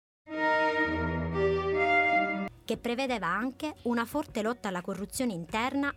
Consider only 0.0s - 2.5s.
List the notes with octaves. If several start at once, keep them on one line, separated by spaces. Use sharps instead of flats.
D#4 A#4
E2
G4 D5
D#4 F5
G3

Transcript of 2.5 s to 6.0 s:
che prevedeva anche una forte lotta alla corruzione interna